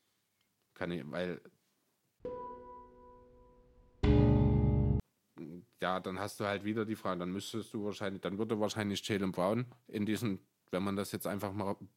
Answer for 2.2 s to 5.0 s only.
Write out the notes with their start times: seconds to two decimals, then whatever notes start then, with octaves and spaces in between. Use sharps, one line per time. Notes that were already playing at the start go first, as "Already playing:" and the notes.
2.25 B4
4.03 G1 C#2 A#2 D4 G#4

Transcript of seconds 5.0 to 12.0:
ja, dann hast du halt wieder die Frage, dann müsstest du wahrscheinlich, dann würde wahrscheinlich Jalen Brown in diesen, wenn man das jetzt einfach mal